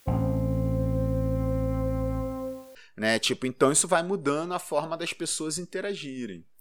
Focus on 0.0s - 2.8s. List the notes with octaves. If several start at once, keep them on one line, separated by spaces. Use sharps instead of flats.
A1 C4